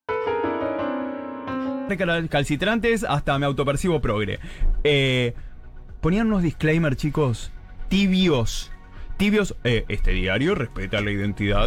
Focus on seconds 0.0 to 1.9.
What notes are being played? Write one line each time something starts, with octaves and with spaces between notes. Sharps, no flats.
A4 B4
G#4 A#4
D4 E4
C#4 D#4
C4 D4
C4
C#4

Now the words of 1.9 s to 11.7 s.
recalcitrantes hasta me autopercibo progre. Eh, ponían unos disclaimers, chicos, tibios. Tibios, eh, este diario respeta la identidad